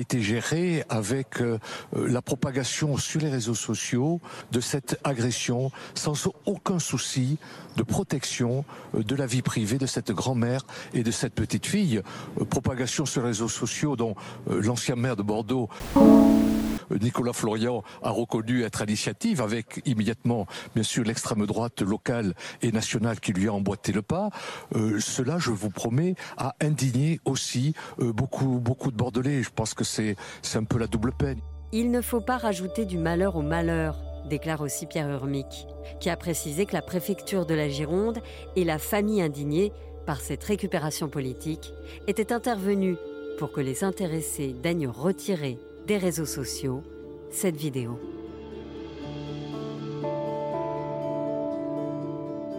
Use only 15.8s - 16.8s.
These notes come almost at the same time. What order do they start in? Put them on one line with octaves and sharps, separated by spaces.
C#4 A3 D#4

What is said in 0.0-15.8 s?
été gérée avec euh, la propagation sur les réseaux sociaux de cette agression sans aucun souci de protection euh, de la vie privée de cette grand-mère et de cette petite fille. Euh, propagation sur les réseaux sociaux dont l'ancien maire de Bordeaux,